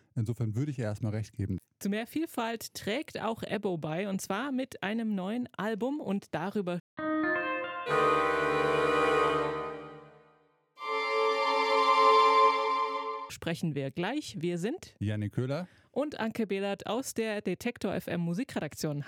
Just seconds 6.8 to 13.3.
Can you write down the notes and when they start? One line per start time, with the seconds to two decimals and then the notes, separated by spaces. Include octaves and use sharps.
6.99 D#4
7.23 F4
7.36 C5
7.64 F5
7.87 D2 D3 D#3 A3 G4 B4
10.81 C#4 A4 A#5 C6 D6